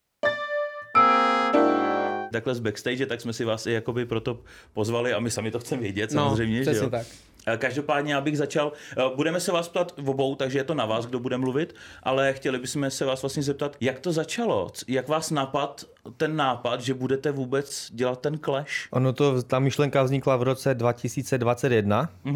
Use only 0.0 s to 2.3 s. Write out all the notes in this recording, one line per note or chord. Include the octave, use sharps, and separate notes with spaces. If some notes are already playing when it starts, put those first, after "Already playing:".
D5 A6
A#3 C4 G#4 E6 D7
G#2 A#3 D4 E4 F#4 G5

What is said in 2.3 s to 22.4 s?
takhle z backstage, tak jsme si vás i jakoby proto pozvali a my sami to chceme vědět No, samozřejmě. že přesně jo? tak. Eh, Každopádně, abych začal, eh, budeme se vás ptat v obou, takže je to na vás, kdo bude mluvit, ale chtěli bychom se vás vlastně zeptat, jak to začalo, jak vás napad ten nápad, že budete vůbec dělat ten clash? Ono to, ta myšlenka vznikla v roce 2021, mm-hmm.